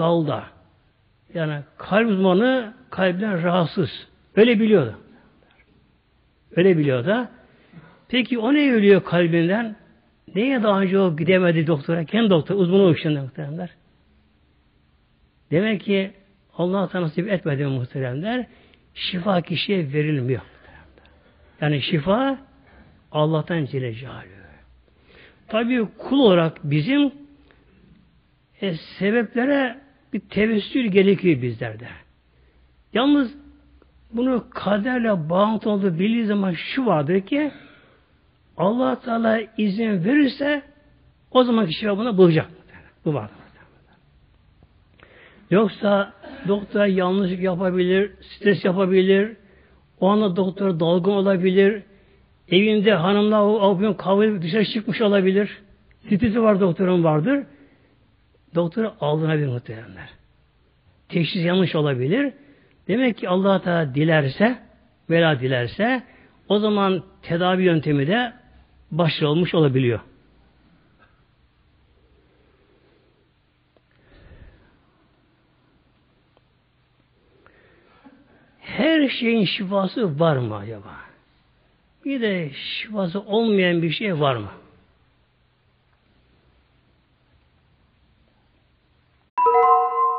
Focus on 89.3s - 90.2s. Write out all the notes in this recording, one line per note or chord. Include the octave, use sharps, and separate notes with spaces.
B5
A#4
F#5
C6